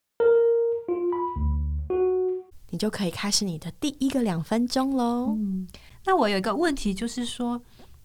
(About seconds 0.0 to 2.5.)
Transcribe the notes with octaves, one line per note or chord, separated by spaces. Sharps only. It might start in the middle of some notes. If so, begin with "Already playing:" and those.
A#4
F4
B5
D2
F#4